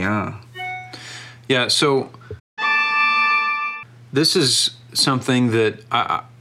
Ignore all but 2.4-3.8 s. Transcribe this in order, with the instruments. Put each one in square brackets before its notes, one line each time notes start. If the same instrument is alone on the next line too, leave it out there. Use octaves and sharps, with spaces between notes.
[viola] A5 D6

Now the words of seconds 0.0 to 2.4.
Yeah. yeah. Yeah, so